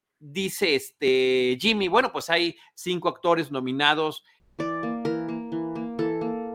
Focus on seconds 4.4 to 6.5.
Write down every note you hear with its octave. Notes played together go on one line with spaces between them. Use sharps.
E3 D5
A#3
E3 A#4
A#3
E3
A#3
E3 A4
A#3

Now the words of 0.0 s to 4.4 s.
dice este Jimmy, bueno, pues hay cinco actores nominados